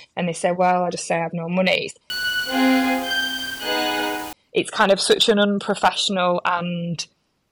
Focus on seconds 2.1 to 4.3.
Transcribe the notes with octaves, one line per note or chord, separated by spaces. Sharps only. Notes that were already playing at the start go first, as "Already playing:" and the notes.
Already playing: F#6
C4 F4 G#4
G6
B3 D#4 G#4 F#6